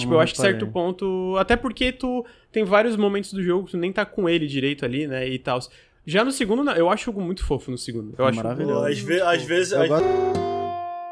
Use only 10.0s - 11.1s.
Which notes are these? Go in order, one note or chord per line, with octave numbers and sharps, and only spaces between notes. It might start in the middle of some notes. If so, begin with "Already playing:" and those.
Already playing: G2 D3 G3 B3 F#4
F4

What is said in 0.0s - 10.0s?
Tipo, eu acho que certo ponto. Até porque tu tem vários momentos do jogo que tu nem tá com ele direito ali, né? E tal. Já no segundo, eu acho o Hugo muito fofo no segundo. Eu é acho maravilhoso. Às, ve às vezes, eu às gosto...